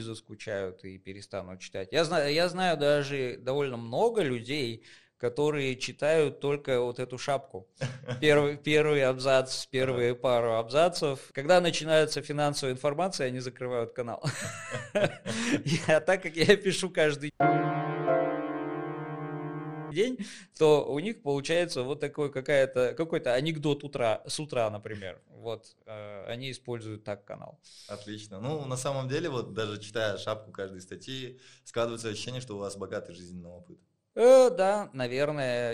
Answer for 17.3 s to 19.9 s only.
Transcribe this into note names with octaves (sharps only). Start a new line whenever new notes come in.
D3 D#3 F4 C#5 F5
C5 E5 F5